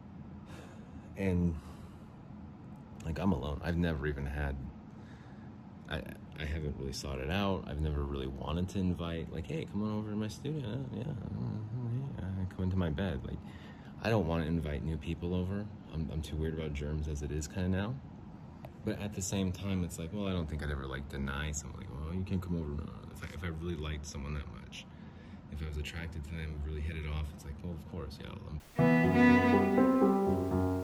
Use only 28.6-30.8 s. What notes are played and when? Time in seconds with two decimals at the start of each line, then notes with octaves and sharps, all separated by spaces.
28.78 E3 B3
29.03 F#2
29.15 B3
29.28 F#2
29.53 G3
29.78 C4
30.01 G3
30.26 F#2
30.51 F#2